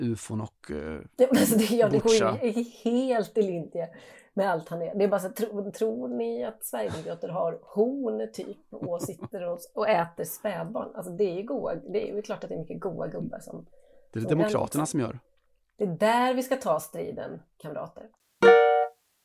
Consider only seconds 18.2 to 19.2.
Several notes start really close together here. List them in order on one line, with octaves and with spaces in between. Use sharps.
A#4 D5 F#5